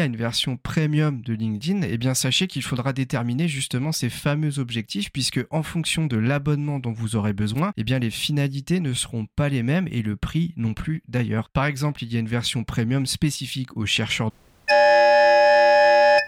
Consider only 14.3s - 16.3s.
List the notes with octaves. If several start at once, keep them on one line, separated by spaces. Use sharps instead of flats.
D5 G#5 G#6 A6